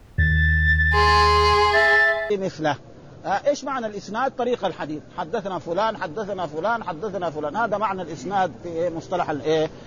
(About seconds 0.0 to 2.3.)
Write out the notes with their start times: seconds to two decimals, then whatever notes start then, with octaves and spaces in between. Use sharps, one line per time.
0.18 D#2 A6
0.93 G#4 C6
1.73 E5 A6